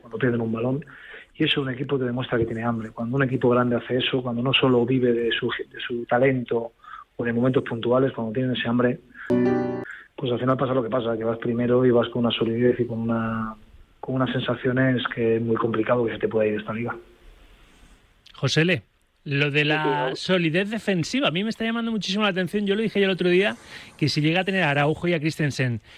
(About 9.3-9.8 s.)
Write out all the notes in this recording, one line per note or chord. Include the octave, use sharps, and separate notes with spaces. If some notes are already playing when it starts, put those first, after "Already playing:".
Already playing: B2 F#3 C#4 D5
G4